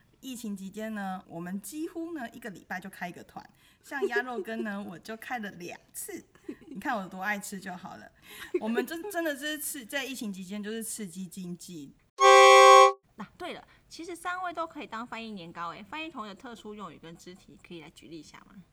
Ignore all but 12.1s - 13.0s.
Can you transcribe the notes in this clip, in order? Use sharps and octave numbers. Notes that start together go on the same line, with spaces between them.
G4 C5 C#6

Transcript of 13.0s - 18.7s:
那、啊、对了，其实三位都可以当翻译年糕诶，翻译同仁的特殊用语跟肢体，可以来举例一下吗？